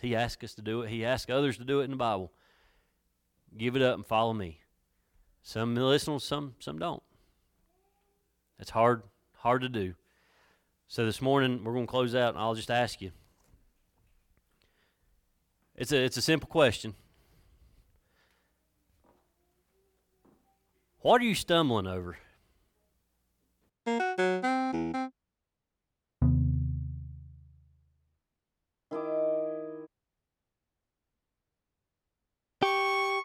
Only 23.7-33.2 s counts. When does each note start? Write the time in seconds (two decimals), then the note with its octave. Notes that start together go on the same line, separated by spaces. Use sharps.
23.87 A#3
24.00 F#4
24.18 F#3
24.43 C4
24.73 E2
24.93 C4
26.22 D#2 C3 B3
28.91 D#3 E4 D#5 D6
32.63 G4 C#6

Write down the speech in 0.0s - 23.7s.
He asked us to do it, He asked others to do it in the Bible. Give it up and follow me. Some listen, some, some don't. It's hard, hard to do. So this morning we're going to close out, and I'll just ask you. It's a, it's a simple question. What are you stumbling over?